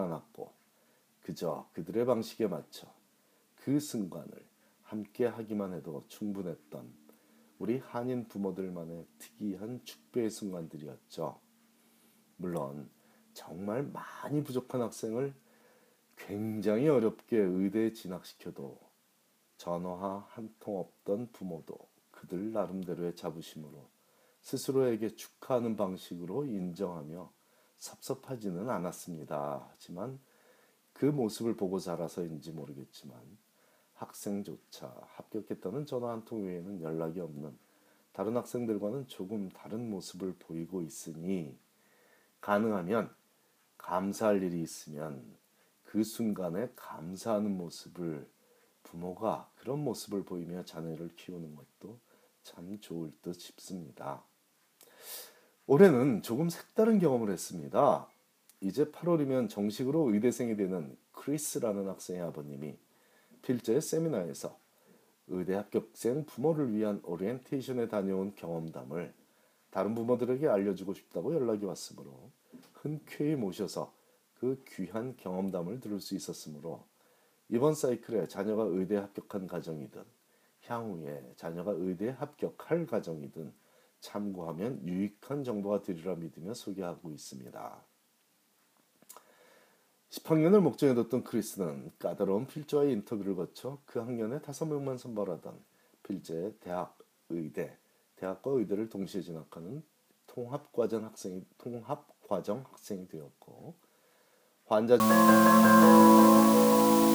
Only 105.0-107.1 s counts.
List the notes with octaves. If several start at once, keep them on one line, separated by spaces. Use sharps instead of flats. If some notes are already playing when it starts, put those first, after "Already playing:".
Already playing: A2 A3
F3 C#5
A2 C5
A3 C#5
A2 C5
E3 C#5
C#3
A3 C5
C#3 C#5
E3
C#3
A3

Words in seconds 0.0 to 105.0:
않았고 그저 그들의 방식에 맞춰 그 순간을 함께 하기만 해도 충분했던 우리 한인 부모들만의 특이한 축배의 순간들이었죠. 물론 정말 많이 부족한 학생을 굉장히 어렵게 의대에 진학시켜도 전화 한통 없던 부모도 그들 나름대로의 자부심으로 스스로에게 축하하는 방식으로 인정하며 섭섭하지는 않았습니다. 하지만 그 모습을 보고 자라서인지 모르겠지만 학생조차 합격했다는 전화 한통 외에는 연락이 없는 다른 학생들과는 조금 다른 모습을 보이고 있으니 가능하면 감사할 일이 있으면 그 순간에 감사하는 모습을 부모가 그런 모습을 보이며 자녀를 키우는 것도 참 좋을 듯 싶습니다. 올해는 조금 색다른 경험을 했습니다. 이제 8월이면 정식으로 의대생이 되는 크리스라는 학생의 아버님이 필자의 세미나에서 의대 합격생 부모를 위한 오리엔테이션에 다녀온 경험담을 다른 부모들에게 알려주고 싶다고 연락이 왔으므로 흔쾌히 모셔서 그 귀한 경험담을 들을 수 있었으므로 이번 사이클에 자녀가 의대에 합격한 가정이든 향후에 자녀가 의대에 합격할 가정이든 참고하면 유익한 정보가 되리라 믿으며 소개하고 있습니다. 10학년을 목전에 뒀던 크리스는 까다로운 필자와의 인터뷰를 거쳐 그 학년에 다섯 명만 선발하던 필자의 대학 의대, 대학과 의대를 동시에 진학하는 통합과정 학생이 통합과정 학생이 되었고 환자